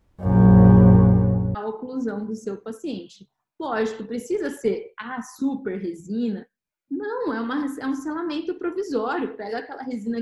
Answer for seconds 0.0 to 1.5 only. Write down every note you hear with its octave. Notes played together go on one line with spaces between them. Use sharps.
A#1 F#2